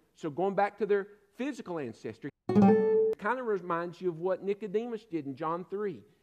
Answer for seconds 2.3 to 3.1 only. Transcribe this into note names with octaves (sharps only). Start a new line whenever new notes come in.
F#4
G#3
G3
A4